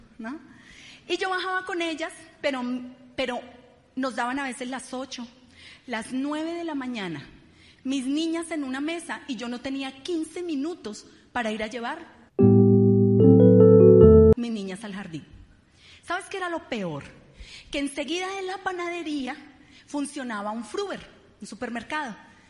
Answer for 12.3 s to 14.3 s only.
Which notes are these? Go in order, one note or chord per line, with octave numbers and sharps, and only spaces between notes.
A2 G3 B3 G4
A2 F#3 C4 A4
B4
A4
F#4
E2 D#3 A3 A4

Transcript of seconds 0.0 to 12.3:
¿no? Y yo bajaba con ellas, pero, pero nos daban a veces las 8, las 9 de la mañana. Mis niñas en una mesa y yo no tenía 15 minutos para ir a llevar